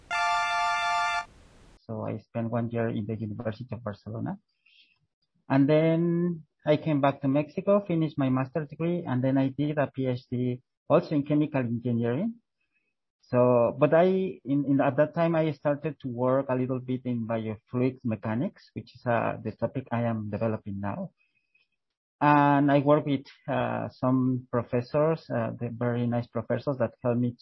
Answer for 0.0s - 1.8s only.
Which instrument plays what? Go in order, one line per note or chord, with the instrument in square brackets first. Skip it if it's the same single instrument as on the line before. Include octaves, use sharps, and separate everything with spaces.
[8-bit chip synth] F5 A5 D6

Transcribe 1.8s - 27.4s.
So I spent one year in the University of Barcelona. And then I came back to Mexico, finished my master's degree, and then I did a PhD also in chemical engineering. So, but I, in, in at that time, I started to work a little bit in biofluids mechanics, which is uh, the topic I am developing now. And I work with uh, some professors, uh, the very nice professors that helped me